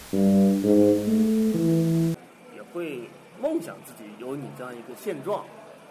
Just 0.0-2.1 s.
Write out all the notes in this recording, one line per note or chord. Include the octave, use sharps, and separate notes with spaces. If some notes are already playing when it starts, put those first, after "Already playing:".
G2
G#2
A3
E3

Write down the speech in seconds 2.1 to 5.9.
也会梦想自己有你这样一个现状，